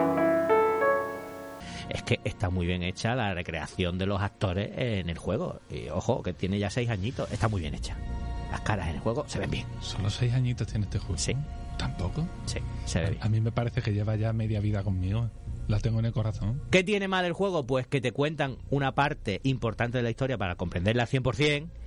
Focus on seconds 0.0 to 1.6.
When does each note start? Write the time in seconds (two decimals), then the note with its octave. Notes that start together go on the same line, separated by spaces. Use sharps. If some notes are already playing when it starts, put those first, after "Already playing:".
Already playing: F#2 E3 E4
0.17 E4
0.49 A4
0.81 C#5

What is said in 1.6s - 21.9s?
es que está muy bien hecha la recreación de los actores en el juego. Y ojo, que tiene ya seis añitos, está muy bien hecha. Las caras en el juego se ven bien. Solo seis añitos tiene este juego. Sí. ¿Tampoco? Sí, se ve bien. A mí me parece que lleva ya media vida conmigo. La tengo en el corazón. ¿Qué tiene mal el juego? Pues que te cuentan una parte importante de la historia para comprenderla al 100%,